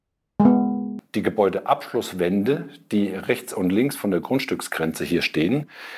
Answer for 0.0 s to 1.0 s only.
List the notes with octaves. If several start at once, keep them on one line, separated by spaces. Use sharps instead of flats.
G#3
B3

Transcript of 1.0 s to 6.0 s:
die Gebäudeabschlusswände, die rechts und links von der Grundstücksgrenze hier stehen,